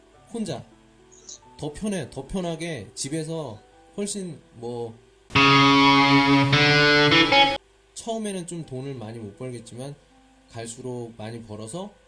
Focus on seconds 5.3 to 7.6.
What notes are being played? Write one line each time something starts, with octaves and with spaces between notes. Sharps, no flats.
C#3
D3
E3
C#4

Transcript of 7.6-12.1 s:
처음에는 좀 돈을 많이 못 벌겠지만 갈수록 많이 벌어서